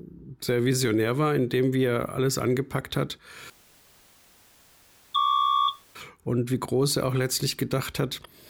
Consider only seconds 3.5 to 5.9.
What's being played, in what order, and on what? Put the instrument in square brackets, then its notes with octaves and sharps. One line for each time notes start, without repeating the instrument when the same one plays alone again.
[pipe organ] C#6 D6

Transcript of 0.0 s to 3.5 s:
sehr visionär war, indem wie er alles angepackt hat